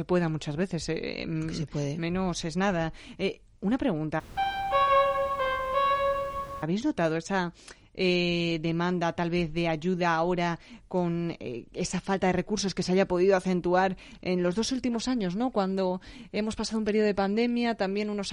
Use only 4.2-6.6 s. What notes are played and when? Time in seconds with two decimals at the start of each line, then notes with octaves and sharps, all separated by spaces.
4.38 G5
4.72 C#5
5.39 C5
5.74 C#5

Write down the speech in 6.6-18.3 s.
¿habéis notado esa eh, demanda tal vez de ayuda ahora con esa falta de recursos que se haya podido acentuar en los dos últimos años, ¿no? Cuando hemos pasado un periodo de pandemia, también unos